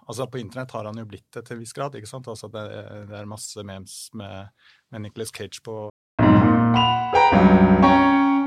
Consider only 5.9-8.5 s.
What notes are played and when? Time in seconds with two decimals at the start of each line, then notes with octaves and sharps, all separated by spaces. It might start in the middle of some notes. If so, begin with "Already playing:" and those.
6.19 B1 F2 G#2
6.41 A#2
6.74 F#5 B5 E7 F7
7.13 G#4 B4 G5 A#5
7.32 C#2 G2 F#3
7.82 C#4 C#5 G5 A#5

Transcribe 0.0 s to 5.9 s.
Altså På internett har han jo blitt det til en viss grad. ikke sant? Altså Det, det er masse memes med, med Nicholas Cage på